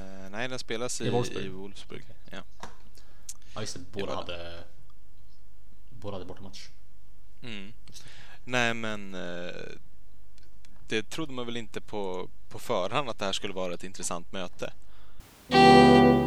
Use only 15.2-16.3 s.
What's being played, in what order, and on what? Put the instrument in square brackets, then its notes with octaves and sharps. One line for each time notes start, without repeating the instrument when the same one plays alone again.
[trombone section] C#2 E3 B3 [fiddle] G4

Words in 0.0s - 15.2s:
Nej, den spelas i, I Wolfsburg. i Wolfsburg. Ja. Ja just det, båda hade Båda hade bortamatch. Mm. Nej, men eh, det trodde man väl inte på, på förhand att det här skulle vara ett intressant möte.